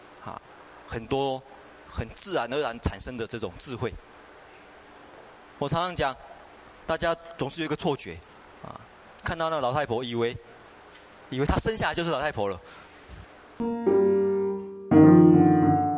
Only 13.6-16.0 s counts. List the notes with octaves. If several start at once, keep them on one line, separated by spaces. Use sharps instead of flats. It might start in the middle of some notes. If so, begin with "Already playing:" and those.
Already playing: A#3
G3
D#3
F3
D3
D3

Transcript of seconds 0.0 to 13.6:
啊，很多很自然而然产生的这种智慧。我常常讲，大家总是有一个错觉，啊，看到那老太婆以为。以为她生下来就是老太婆了，